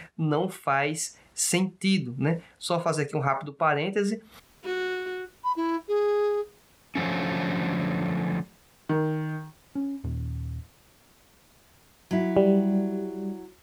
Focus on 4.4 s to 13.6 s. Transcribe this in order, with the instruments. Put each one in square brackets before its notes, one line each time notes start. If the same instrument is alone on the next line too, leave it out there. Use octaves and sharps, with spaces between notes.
[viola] F#4
[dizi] B5
E4
G#4
[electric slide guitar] D3 F3 F#3 A3 C#4
[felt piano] D#3
[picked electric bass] C#4
D#2 A#2
[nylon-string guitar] F#3 E4
[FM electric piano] G3